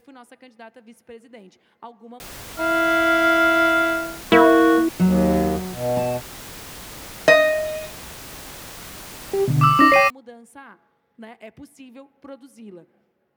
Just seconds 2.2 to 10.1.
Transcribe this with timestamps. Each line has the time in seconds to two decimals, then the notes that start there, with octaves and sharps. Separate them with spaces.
2.59 E4 F5
4.32 A#3 E4 F#4
5.00 D#2 F#3
5.71 B2
5.97 A5
7.28 D#5
9.33 G4
9.48 B2 D3
9.61 D6 E6
9.79 C#4 D#4 D6 A#6
9.92 C#5 G5 C7 D#7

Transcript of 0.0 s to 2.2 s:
fui nossa candidata a vice-presidente. Alguma